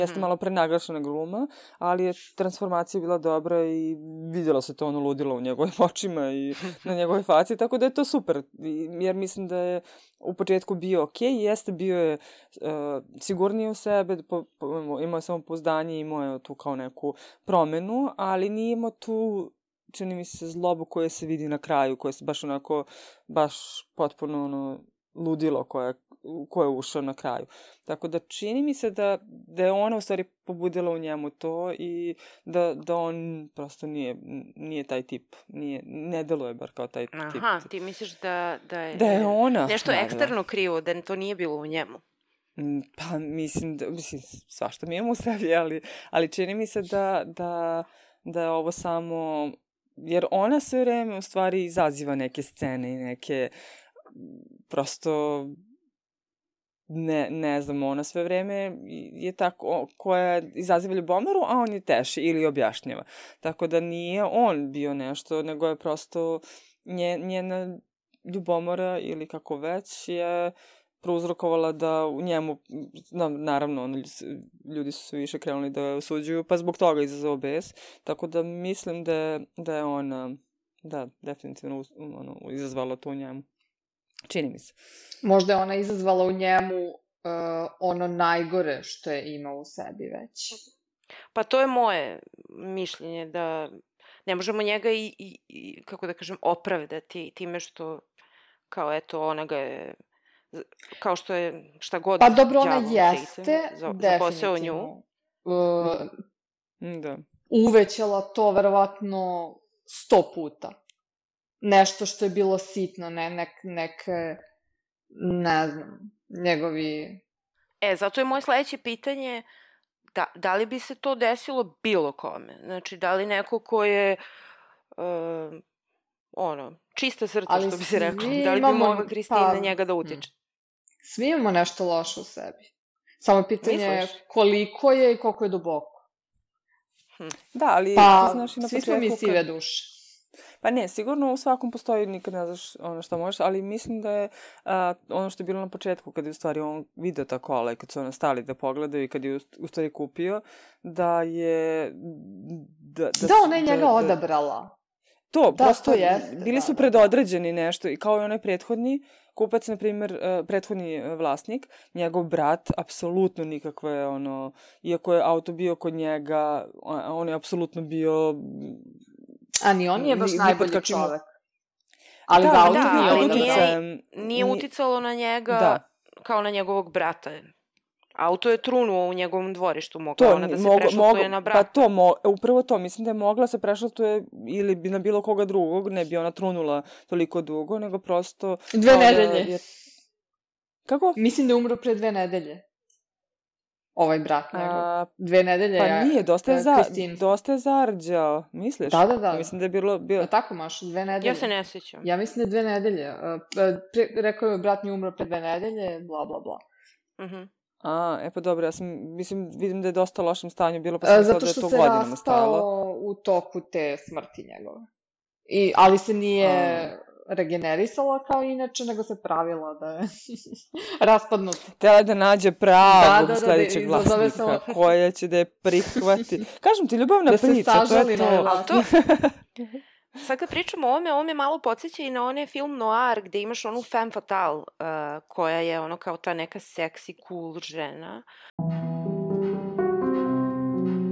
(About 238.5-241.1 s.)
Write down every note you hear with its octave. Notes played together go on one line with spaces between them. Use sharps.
E3
B3
G3
G3
G3
F#4
C4
C3
C3
F#3